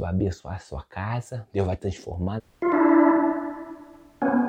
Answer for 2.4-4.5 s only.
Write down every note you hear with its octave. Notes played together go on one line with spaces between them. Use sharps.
F4
D4 E4
B3 C#4